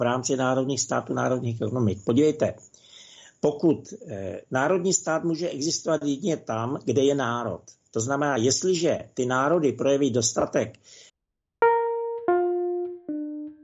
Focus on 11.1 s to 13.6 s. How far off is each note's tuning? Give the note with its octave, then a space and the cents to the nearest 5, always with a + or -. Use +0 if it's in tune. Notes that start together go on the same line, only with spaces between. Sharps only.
A#4 -5
F4 +20
D4 +35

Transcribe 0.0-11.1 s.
rámci národních států, národních ekonomik. Podívejte, pokud eh, národní stát může existovat jedině tam, kde je národ. To znamená, jestliže ty národy projeví dostatek